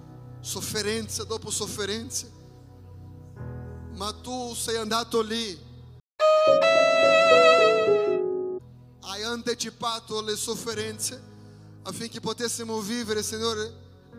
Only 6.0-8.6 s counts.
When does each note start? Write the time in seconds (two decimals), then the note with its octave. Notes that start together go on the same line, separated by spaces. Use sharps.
6.20 D#5
6.47 C#5
6.62 E5
6.75 D#5
7.03 C#5
7.31 B4
7.58 A4
7.87 G#4
8.07 F#4